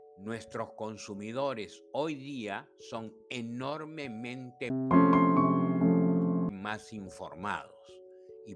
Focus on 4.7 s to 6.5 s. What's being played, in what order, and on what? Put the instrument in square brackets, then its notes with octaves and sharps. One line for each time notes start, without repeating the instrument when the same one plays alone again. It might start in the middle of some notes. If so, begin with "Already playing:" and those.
Already playing: [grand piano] C3
F3 A3 C#4 C6
C6
C3 C#6
F3 A3 C#4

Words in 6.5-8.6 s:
más informados y